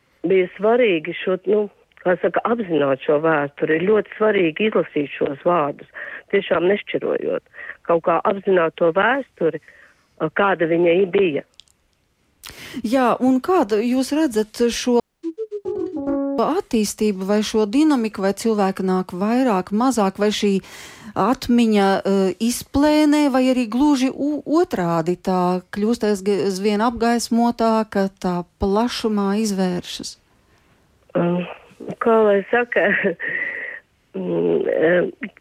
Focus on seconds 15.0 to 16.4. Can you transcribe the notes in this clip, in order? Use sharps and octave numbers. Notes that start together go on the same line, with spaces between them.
E4
A4
G#4
F#4 G#4
F#4
E4
D#4
C#4
C#4 E4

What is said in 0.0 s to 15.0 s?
bija svarīgi šo, nu, kā saka, apzināt šo vēsturi. Ir ļoti svarīgi izlasīt šos vārdus, tiešām nešķirojot. Kaut kā apzināt to vēsturi, uh, kāda viņai bija. Jā, un kādu jūs redzat šo